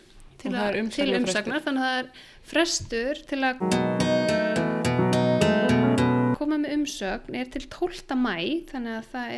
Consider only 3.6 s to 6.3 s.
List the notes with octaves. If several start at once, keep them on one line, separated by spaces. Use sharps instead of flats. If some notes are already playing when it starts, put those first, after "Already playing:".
Already playing: D#3 F#3 G#3
B2
D#4
A3
B2 E3
B2
F#3
D#4
G#3 A3
B3
B2
C#4
B2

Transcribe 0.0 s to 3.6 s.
til, að, til umsagnar þannig að það er frestur til að